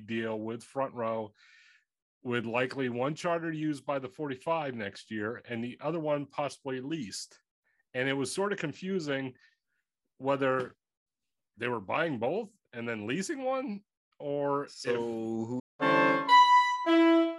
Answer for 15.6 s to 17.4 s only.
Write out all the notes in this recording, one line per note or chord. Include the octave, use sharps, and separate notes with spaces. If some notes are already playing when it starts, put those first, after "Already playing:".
D3 E3 G3 C#4 C5 A5
B5
E4